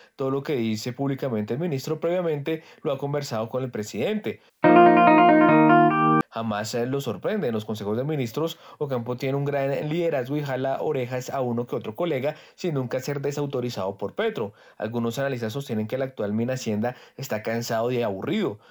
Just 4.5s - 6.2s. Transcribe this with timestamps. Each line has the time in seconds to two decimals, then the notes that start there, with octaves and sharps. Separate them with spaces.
4.64 F3 A#3 D#4
4.76 F4
4.86 D#4
4.97 F4
5.07 D#4
5.18 F4
5.29 D#4
5.41 F4
5.48 D#3 A#3 D#4
5.69 F4
5.91 G4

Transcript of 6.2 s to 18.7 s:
Jamás lo sorprende. En los consejos de ministros, Ocampo tiene un gran liderazgo y jala orejas a uno que otro colega sin nunca ser desautorizado por Petro. Algunos analistas sostienen que el actual Hacienda está cansado y aburrido.